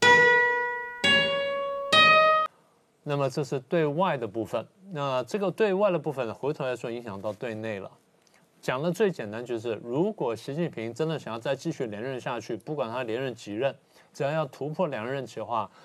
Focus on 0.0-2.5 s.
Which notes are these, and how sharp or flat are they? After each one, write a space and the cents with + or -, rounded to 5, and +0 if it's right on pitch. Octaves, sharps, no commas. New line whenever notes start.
B4 -30
C#5 +15
D#5 +15